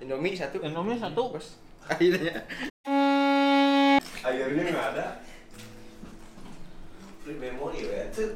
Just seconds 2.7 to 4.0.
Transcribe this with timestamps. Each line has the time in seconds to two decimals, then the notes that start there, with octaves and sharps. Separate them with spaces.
2.89 C#4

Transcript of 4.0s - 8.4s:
Airnya nggak ada. Free memory ya.